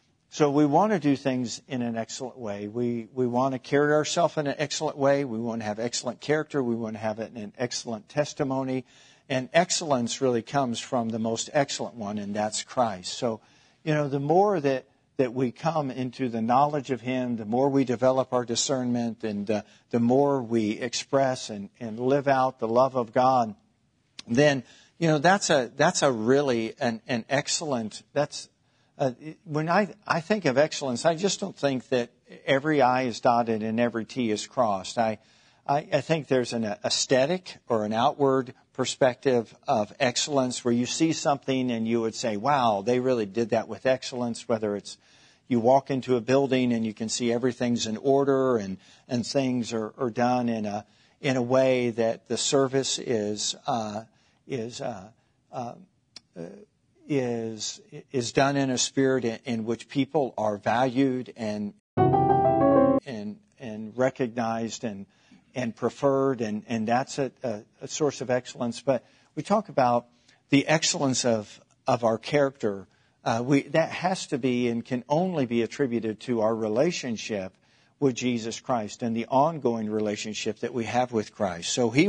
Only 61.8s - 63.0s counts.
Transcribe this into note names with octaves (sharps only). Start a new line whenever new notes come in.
F#1 E2 C3 F#4 F#5
G4 G5
G4 G5
E4 E5
C#4 C#5
C#5
C4 C5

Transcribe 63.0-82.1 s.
and, and recognized and, and preferred, and, and that's a, a, a source of excellence. But we talk about the excellence of, of our character. Uh, we, that has to be and can only be attributed to our relationship with Jesus Christ and the ongoing relationship that we have with Christ. So he